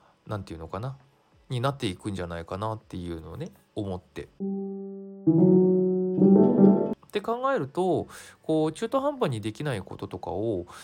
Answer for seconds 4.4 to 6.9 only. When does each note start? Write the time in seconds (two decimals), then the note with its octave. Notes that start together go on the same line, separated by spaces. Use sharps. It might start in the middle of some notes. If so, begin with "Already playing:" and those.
Already playing: G3
5.27 E3
5.38 F#3
6.18 F#3
6.21 G3
6.36 A3
6.42 B3
6.58 G3
6.63 A3